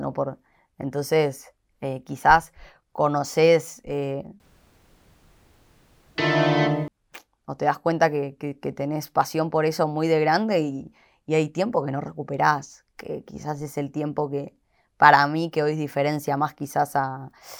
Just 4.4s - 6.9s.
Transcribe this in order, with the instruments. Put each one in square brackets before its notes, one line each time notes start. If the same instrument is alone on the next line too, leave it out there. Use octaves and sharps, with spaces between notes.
[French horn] D3 [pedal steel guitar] D#3 [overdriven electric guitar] A3 [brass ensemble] E4 F4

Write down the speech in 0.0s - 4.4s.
no por... Entonces, eh, quizás conoces